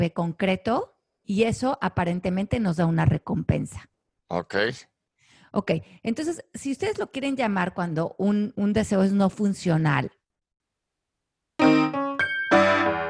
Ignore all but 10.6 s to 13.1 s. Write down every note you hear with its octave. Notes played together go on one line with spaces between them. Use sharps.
D#3 C4 D#4
C#4
G6 C#7
G2 E4 D5 F#5
E2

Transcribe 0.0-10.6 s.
ve concreto, y eso aparentemente nos da una recompensa. Ok. Ok, entonces, si ustedes lo quieren llamar cuando un, un deseo es no funcional,